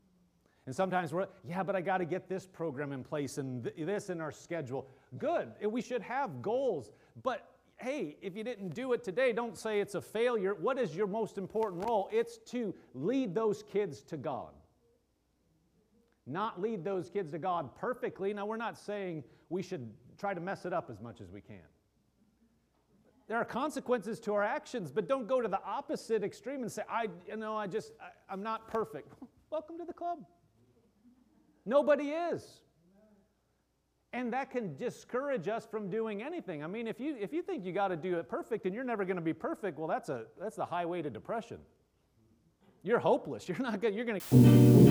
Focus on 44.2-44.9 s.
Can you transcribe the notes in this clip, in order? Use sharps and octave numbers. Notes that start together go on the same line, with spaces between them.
B2 G3 A#3 D4
C#3 F3 G#3